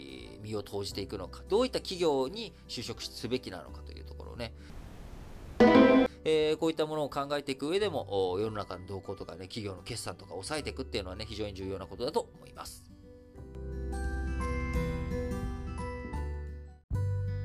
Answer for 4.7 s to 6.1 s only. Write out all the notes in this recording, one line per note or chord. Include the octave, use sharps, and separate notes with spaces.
B3
E4
C4